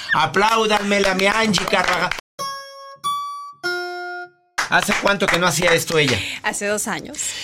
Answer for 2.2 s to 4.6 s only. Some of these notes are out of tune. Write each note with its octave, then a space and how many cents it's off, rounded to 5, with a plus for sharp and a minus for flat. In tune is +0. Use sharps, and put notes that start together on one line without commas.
C#5 -15
D6 -40
F4 +30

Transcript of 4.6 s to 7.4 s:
¿Hace cuánto que no hacía esto ella? Hace dos años.